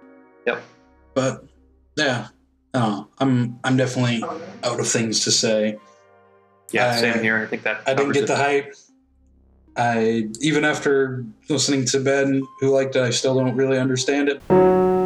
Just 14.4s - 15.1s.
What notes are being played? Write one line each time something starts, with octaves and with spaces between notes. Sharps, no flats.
F#3